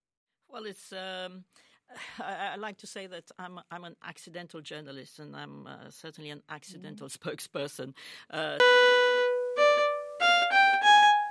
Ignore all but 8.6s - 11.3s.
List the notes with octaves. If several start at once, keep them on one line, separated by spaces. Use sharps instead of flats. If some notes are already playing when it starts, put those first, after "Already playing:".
Already playing: B4
D5
F5
G5
G#5